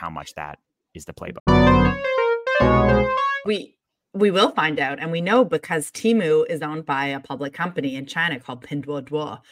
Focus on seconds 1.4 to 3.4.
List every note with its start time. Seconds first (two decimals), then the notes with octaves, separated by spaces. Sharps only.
1.47 G1 F#2 D3 F#3 B3 D5
1.67 C5
1.85 C#5
2.04 C5
2.18 A#4
2.47 C5
2.55 D5
2.60 C2 B2 G#3 B3 C#5
2.88 C5
3.17 C#5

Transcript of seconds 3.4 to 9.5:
We we will find out, and we know because Temu is owned by a public company in China called Pinduoduo, right?